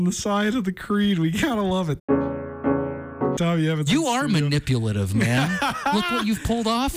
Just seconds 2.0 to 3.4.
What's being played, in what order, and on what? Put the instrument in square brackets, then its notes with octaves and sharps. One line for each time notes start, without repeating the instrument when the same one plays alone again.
[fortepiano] E2 C#3 G#3 C#4
E2 C#3 G#3 C#4
C#3 F#3 B3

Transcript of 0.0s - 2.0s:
the side of the Creed. We gotta love it,